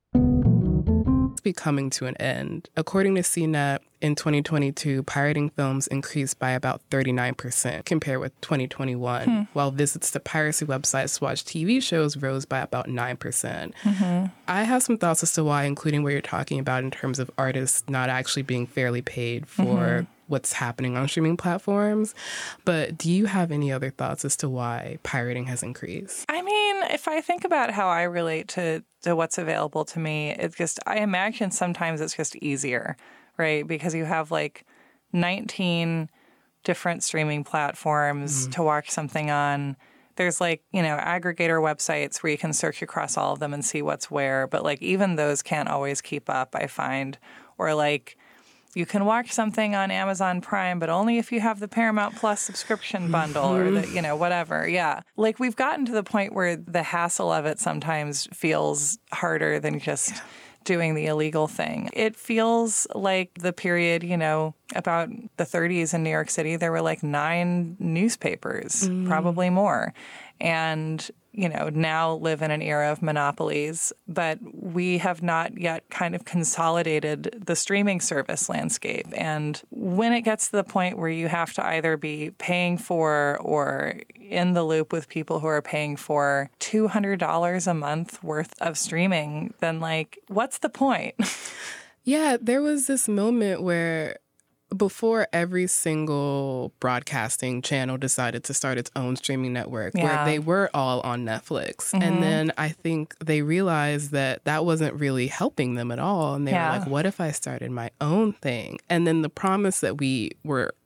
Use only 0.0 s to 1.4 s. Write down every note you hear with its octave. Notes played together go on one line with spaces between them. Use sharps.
D#1 C#2 B3
A#2 E3 F#3 A3
C#2 D#3 F#3
E2 A3
E1 C#2 G#2 C4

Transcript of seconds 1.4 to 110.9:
to be coming to an end. According to CNET, in 2022, pirating films increased by about 39% compared with 2021, hmm. while visits to piracy websites to watch TV shows rose by about 9%. Mm-hmm. I have some thoughts as to why, including what you're talking about in terms of artists not actually being fairly paid for. Mm-hmm what's happening on streaming platforms. But do you have any other thoughts as to why pirating has increased? I mean, if I think about how I relate to, to what's available to me, it's just, I imagine sometimes it's just easier, right? Because you have like 19 different streaming platforms mm-hmm. to watch something on there's like, you know, aggregator websites where you can search across all of them and see what's where, but like even those can't always keep up, I find. Or like you can watch something on Amazon Prime, but only if you have the Paramount Plus subscription bundle or the, you know, whatever. Yeah. Like we've gotten to the point where the hassle of it sometimes feels harder than just yeah. Doing the illegal thing. It feels like the period, you know, about the 30s in New York City, there were like nine newspapers, mm. probably more. And you know, now live in an era of monopolies, but we have not yet kind of consolidated the streaming service landscape. And when it gets to the point where you have to either be paying for or in the loop with people who are paying for $200 a month worth of streaming, then like, what's the point? yeah, there was this moment where before every single broadcasting channel decided to start its own streaming network yeah. where they were all on Netflix. Mm-hmm. And then I think they realized that that wasn't really helping them at all. And they yeah. were like, what if I started my own thing? And then the promise that we were